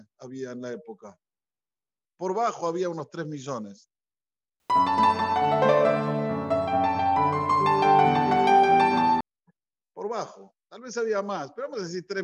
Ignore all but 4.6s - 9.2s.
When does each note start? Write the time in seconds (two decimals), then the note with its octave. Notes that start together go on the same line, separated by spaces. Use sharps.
4.70 B5
4.75 F#2
4.87 A5
4.98 A3 B5
5.03 A5
5.19 A3 A5
5.36 F#5
5.41 D3
5.51 E5
5.62 A3 C5
5.69 D5
5.85 D3 E5
6.06 D3
6.29 F#2
6.50 F#2 E5
6.67 G5
6.73 F#2
6.84 A5
6.94 F#2 G5
7.16 D3 B5
7.32 C6
7.38 D3
7.49 C6
7.60 G3
7.66 A5
7.82 D3 G5
7.99 E2 F#5
8.15 A5
8.26 G3
8.31 F#5
8.47 G3 G5
8.63 G5
8.69 E2
8.80 A5
8.92 E2
8.97 A5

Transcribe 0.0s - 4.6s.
había en la época? Por bajo había unos 3 millones.